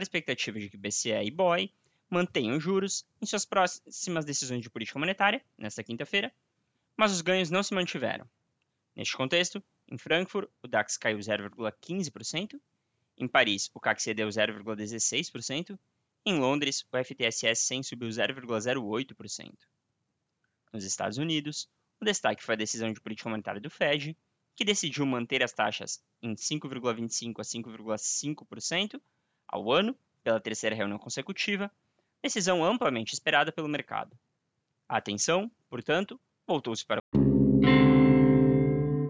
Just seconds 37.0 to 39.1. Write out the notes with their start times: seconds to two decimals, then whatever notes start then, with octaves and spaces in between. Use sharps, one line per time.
37.15 C#2 C3
37.64 D3 C4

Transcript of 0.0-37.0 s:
a expectativa de que BCE e BOE mantenham juros em suas próximas decisões de política monetária, nesta quinta-feira, mas os ganhos não se mantiveram. Neste contexto, em Frankfurt, o DAX caiu 0,15%, em Paris, o CAC cedeu 0,16%, em Londres, o FTSE 100 subiu 0,08%. Nos Estados Unidos, o destaque foi a decisão de política monetária do Fed, que decidiu manter as taxas em 5,25% a 5,5% ao ano, pela terceira reunião consecutiva, decisão amplamente esperada pelo mercado. A atenção, portanto, voltou-se para